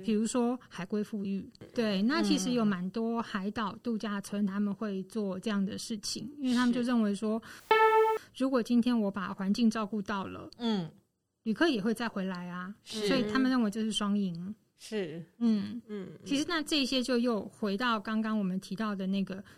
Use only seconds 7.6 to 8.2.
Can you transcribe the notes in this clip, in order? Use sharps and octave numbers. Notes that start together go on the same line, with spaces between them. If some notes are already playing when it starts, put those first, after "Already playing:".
A4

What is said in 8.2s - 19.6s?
如果今天我把环境照顾到了，嗯，旅客也会再回来啊，所以他们认为这是双赢，是，嗯。嗯，其实那这些就又回到刚刚我们提到的那个